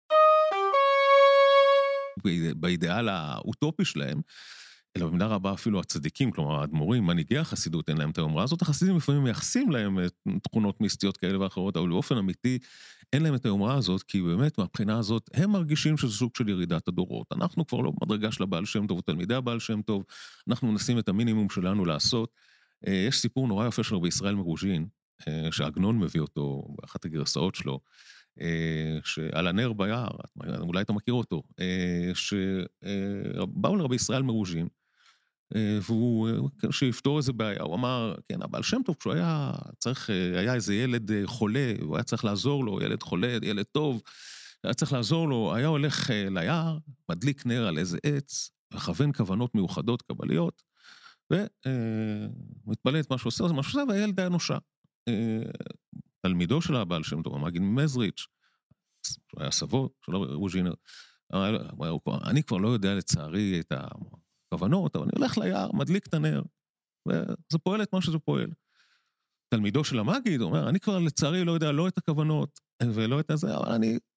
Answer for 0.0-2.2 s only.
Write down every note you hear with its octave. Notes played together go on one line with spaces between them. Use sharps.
D#5
G4
C#5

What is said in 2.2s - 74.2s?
באיד- באידיאל האוטופי שלהם, אלא במידה רבה אפילו הצדיקים, כלומר האדמו"רים, מנהיגי החסידות, אין להם את היומרה הזאת. החסידים לפעמים מייחסים להם אה, תכונות מיסטיות כאלה ואחרות, אבל באופן אמיתי אין להם את היומרה הזאת, כי באמת מהבחינה הזאת הם מרגישים שזה סוג של ירידת הדורות. אנחנו כבר לא במדרגה של הבעל שם טוב או תלמידי הבעל שם טוב, אנחנו מנסים את המינימום שלנו לעשות. אה, יש סיפור נורא יפה של רבי ישראל מרוז'ין, שעגנון מביא אותו באחת הגרסאות שלו, שעל הנר ביער, אולי אתה מכיר אותו, אה, שבאו לרבי ישראל מרוז'ין, אה, והוא, אה, שיפתור איזה בעיה, הוא אמר, כן, הבעל שם טוב, כשהוא היה צריך, אה, היה איזה ילד אה, חולה, הוא היה צריך לעזור לו, ילד חולה, ילד טוב, היה צריך לעזור לו, היה הולך אה, ליער, מדליק נר על איזה עץ, מכוון כוונות מיוחדות קבליות, ומתפלל את מה שהוא עושה, זה מה שהוא עושה, והילד היה נושע. תלמידו של הבעל שם טוב, המגיד ממזריץ', שהוא היה סבו של רוז'ינר, אני כבר לא יודע לצערי את הכוונות, אבל אני הולך ליער, מדליק את הנר, וזה פועל את מה שזה פועל. תלמידו של המגיד אומר, אני כבר לצערי לא יודע לא את הכוונות ולא את הזה, אבל אני